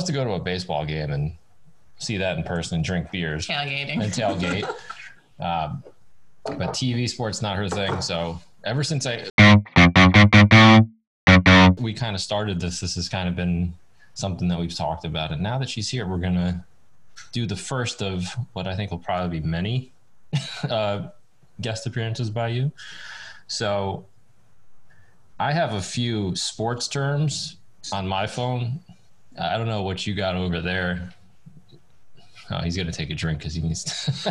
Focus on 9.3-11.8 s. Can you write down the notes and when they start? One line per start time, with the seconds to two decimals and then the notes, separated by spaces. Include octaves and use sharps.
9.39 G#2
9.77 F2
9.97 F#2
10.15 G#2
10.34 G#2
10.52 A2
11.28 F#2
11.47 F#2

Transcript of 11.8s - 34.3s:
we kind of started this, this has kind of been something that we've talked about. And now that she's here, we're gonna do the first of what I think will probably be many uh, guest appearances by you. So I have a few sports terms on my phone. I don't know what you got over there. Oh, he's gonna take a drink because he needs. To